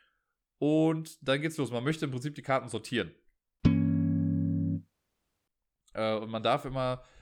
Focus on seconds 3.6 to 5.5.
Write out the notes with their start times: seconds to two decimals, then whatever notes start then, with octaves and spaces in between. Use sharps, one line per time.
3.65 G2 E3 A#3 C#4